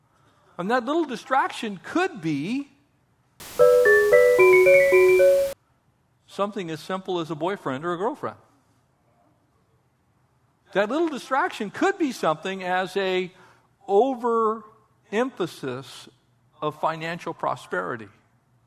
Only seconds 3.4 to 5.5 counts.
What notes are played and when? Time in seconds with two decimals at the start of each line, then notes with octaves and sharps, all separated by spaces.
3.59 B4 D5
3.85 G#4 A6
4.12 B4 D5 B6
4.39 F#4 D7
4.53 C#7
4.66 C#5 D7
4.74 C#7
4.80 B6
4.92 F#4 D7
5.08 D7
5.19 C#5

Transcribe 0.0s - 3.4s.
And that little distraction could be